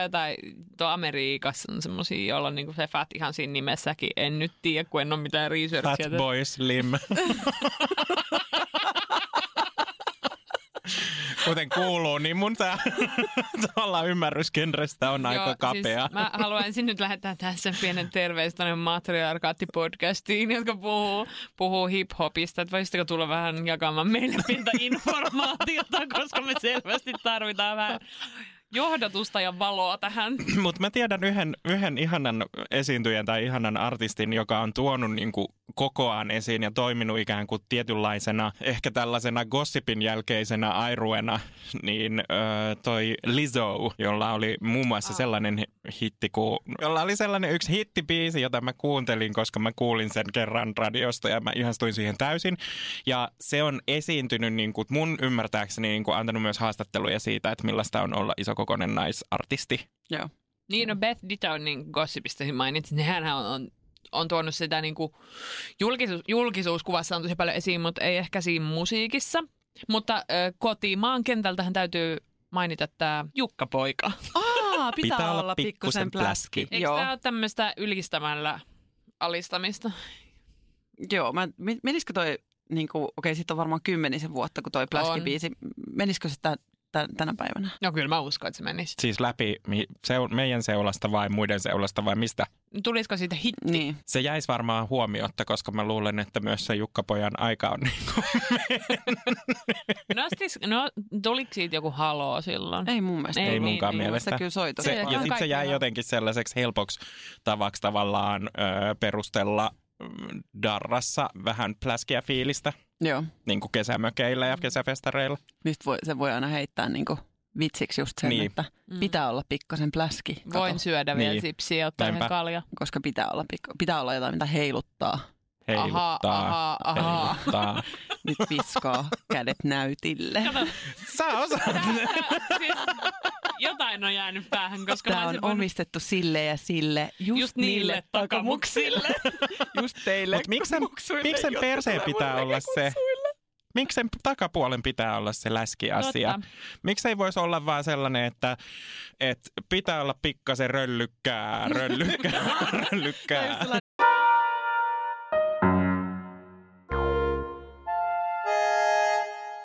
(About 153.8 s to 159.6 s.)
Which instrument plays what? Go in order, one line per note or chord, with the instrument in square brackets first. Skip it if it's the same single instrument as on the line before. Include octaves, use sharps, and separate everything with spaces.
[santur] A#4 B4 D5
[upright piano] D#5
F#2
[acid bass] C#2 [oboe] F4 [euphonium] A#4
[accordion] F5 A5
[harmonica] G#4 D#5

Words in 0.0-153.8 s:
jotain, tuo Amerikassa on semmosia, joilla on niinku se fat ihan siinä nimessäkin. En nyt tiedä, kun en ole mitään researchia. Fat Boy Slim. Kuten kuuluu, niin mun tavallaan ymmärrys genrestä on aika Joo, kapea. Siis mä haluaisin nyt lähettää tässä pienen terveys tuonne Matriarkaatti-podcastiin, jotka puhuu, puhuu hip-hopista. Että voisitteko tulla vähän jakamaan meille pientä informaatiota, koska me selvästi tarvitaan vähän johdatusta ja valoa tähän. Mutta mä tiedän yhden, yhden ihanan esiintyjän tai ihanan artistin, joka on tuonut niinku kokoaan esiin ja toiminut ikään kuin tietynlaisena, ehkä tällaisena gossipin jälkeisenä airuena, niin ö, toi Lizzo, jolla oli muun muassa sellainen hitti, kuin, jolla oli sellainen yksi hittibiisi, jota mä kuuntelin, koska mä kuulin sen kerran radiosta ja mä ihastuin siihen täysin. Ja se on esiintynyt niin kuin mun ymmärtääkseni niin kuin antanut myös haastatteluja siitä, että millaista on olla isokokoinen naisartisti. Joo. Niin, no Beth Ditton niin gossipista mainitsin, niin hän on, on, on tuonut sitä niin kuin julkisuus, julkisuuskuvassa on tosi paljon esiin, mutta ei ehkä siinä musiikissa. Mutta ö, kotimaan kentältähän täytyy mainita tämä Jukka-poika. Aa, pitää, Pitää olla pikkusen pikkusen pläski. pläski. Eikö tämä ole tämmöistä ylistämällä alistamista? Joo, mä, men- menisikö toi, niin kuin, okei, sitten on varmaan kymmenisen vuotta, kun toi pläskibiisi, menisikö se tä- t- tänä päivänä? No kyllä mä uskon, että se menisi. Siis läpi mi- seu- meidän seulasta vai muiden seulasta vai mistä? Tulisiko siitä hitti? Niin. Se jäisi varmaan huomiotta, koska mä luulen, että myös se Jukka-pojan aika on niin kuin No, siis, no tuliko siitä joku haloo silloin? Ei mun mielestä. Ei Ei niin, munkaan niin. mielestä. Se kyllä soi Se, ja sitten se jäi jotenkin sellaiseksi helpoksi tavaksi tavallaan ö, perustella darrassa vähän pläskiä fiilistä, Joo. niin kuin kesämökeillä ja kesäfestareilla. Mistä voi, se voi aina heittää niinku vitsiksi just sen, Niin. niin. että pitää olla pikkasen pläski. Kato, Voin syödä vielä Niin. sipsiä ja ottaa kalja. koska pitää olla, pitää olla jotain, mitä heiluttaa. Heiluttaa, Ahaa, ahaa. heiluttaa. Nyt viskaa kädet näytille. Sä osaat. siis, jotain on jäänyt päähän, koska mä Tämä on voinut- omistettu sille ja sille, just, Just niille takamuksille. just teille Mutta miksi sen, muksuille, miksi sen jotka perseen pitää olla se? näkökuksuille. Miksi sen takapuolen pitää olla se läskiasia? Totta. Miksi ei voisi olla vaan sellainen, että, että pitää olla pikkasen röllykkää, röllykkää, röllykkää. sellainen,